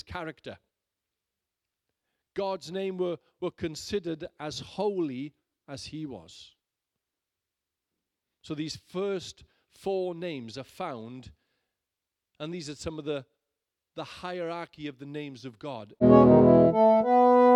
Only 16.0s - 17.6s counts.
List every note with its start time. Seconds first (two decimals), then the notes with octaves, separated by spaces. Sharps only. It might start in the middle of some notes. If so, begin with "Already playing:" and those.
Already playing: E2 B2 G#3
16.09 C#4 C#5
16.25 D#3 D#4
16.41 E3 E4
16.72 A3 A4
17.03 B3 B4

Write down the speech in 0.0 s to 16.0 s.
character. God's name were, were considered as holy as he was. So these first four names are found, and these are some of the, the hierarchy of the names of God